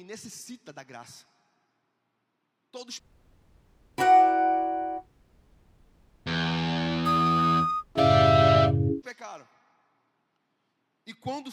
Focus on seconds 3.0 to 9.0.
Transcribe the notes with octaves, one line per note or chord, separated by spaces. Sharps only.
E4 F#4 A#4 D5 F#5
E2
D#6
F#2 A2 C#3 G3 D5 E5 F5